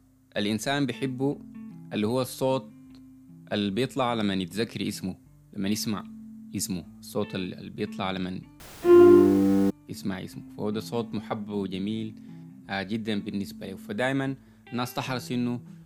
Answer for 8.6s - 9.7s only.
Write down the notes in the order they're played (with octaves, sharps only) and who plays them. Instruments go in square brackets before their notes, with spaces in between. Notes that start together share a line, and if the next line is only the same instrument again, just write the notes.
[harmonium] G2 [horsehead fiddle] F4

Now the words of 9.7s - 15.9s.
يسمع اسمه. فهو ده صوت محبب وجميل آه، جدا بالنسبة له فدايما الناس تحرص إنه